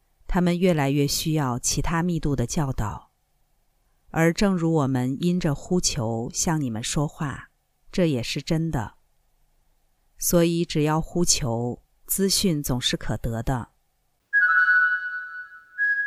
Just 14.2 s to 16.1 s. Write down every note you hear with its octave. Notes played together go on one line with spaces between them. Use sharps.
G#6
F#6
E6
F#6
G#6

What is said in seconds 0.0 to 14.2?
他们越来越需要其他密度的教导。而正如我们因着呼求向你们说话。这也是真的，所以只要呼求，资讯总是可得的。